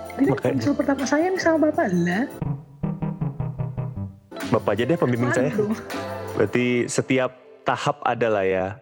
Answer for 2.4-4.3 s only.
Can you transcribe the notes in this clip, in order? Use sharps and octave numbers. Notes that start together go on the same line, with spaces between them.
D#3
C#3 E3
D#3 G3
D#3 G3
C#3 E3
B2 D#3
B2 D#3
B2 D#3
G2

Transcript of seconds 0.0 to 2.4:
ini Makanya. konsul pertama saya nih sama bapak lah.